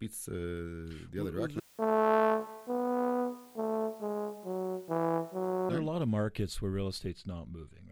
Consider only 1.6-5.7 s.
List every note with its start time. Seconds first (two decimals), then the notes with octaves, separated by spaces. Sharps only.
1.79 A3
2.68 B3
3.57 A3
4.01 G#3
4.45 F#3
4.89 E3
5.34 F#3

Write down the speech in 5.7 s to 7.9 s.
There are a lot of markets where real estate's not moving.